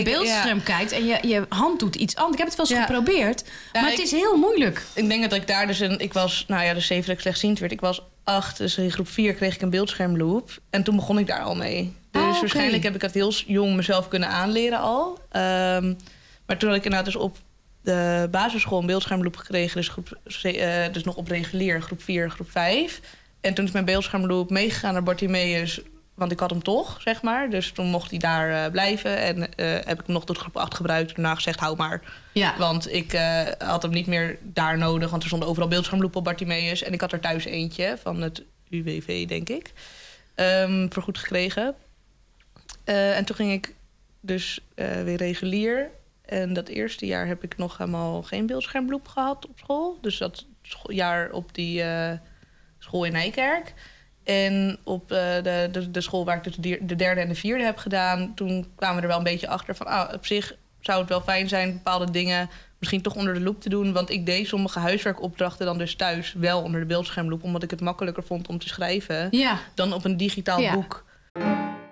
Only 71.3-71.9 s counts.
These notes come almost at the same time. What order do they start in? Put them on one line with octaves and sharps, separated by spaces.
F3 G#3 D4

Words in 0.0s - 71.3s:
beeldscherm kijkt en je, je hand doet iets anders. Ik heb het wel eens Ja. geprobeerd, Ja, maar het is heel moeilijk. Ik denk dat ik daar dus een... Ik was, nou ja, de dat ik slechtziend werd. Ik was acht, dus in groep vier kreeg ik een beeldschermloop. En toen begon ik daar al mee. Dus Oh, oké. waarschijnlijk heb ik het heel jong mezelf kunnen aanleren al. Ehm, maar toen had ik inderdaad dus op de basisschool een beeldschermloop gekregen. Dus, groep, eh, dus nog op regulier, groep 4, groep 5. En toen is mijn beeldschermloop meegegaan naar Bartimeus. Want ik had hem toch, zeg maar. Dus toen mocht hij daar eh, blijven. En eh, heb ik hem nog tot groep 8 gebruikt. Daarna gezegd, hou maar. Ja. Want ik eh, had hem niet meer daar nodig. Want er stonden overal beeldschermloepen op Bartimeus. En ik had er thuis eentje van het UWV, denk ik. ehm vergoed gekregen. En toen ging ik dus weer regulier. En dat eerste jaar heb ik nog helemaal geen beeldschermbloep gehad op school. Dus dat jaar op die school in Nijkerk. En op eh, de, de, de school waar ik dus de derde en de vierde heb gedaan... toen kwamen we er wel een beetje achter van... Ah, op zich zou het wel fijn zijn bepaalde dingen misschien toch onder de loep te doen. Want ik deed sommige huiswerkopdrachten dan dus thuis wel onder de beeldschermloep... omdat ik het makkelijker vond om te schrijven Ja. dan op een digitaal Ja. boek